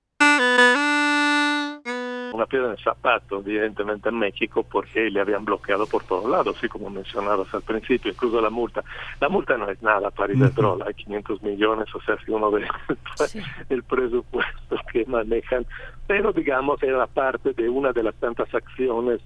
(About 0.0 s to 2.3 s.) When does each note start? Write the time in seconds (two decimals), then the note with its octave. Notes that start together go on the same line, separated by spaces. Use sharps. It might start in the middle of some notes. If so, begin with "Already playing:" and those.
0.21 D4
0.39 B3
0.58 B3
0.75 D4
1.87 B3